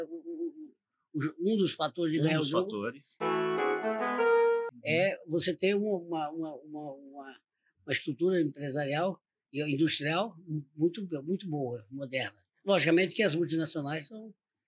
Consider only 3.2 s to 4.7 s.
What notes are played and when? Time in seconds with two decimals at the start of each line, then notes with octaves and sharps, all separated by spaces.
3.21 E3 A3 F#4
3.57 B3 C4 D4 E4 F#4 G#4
3.82 A3
3.99 G#3 B3
4.18 A#4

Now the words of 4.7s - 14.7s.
Uhum. é você ter uma, uma, uma, uma, uma- uma estrutura empresarial e industrial muito, muito boa, moderna. Logicamente que as multinacionais são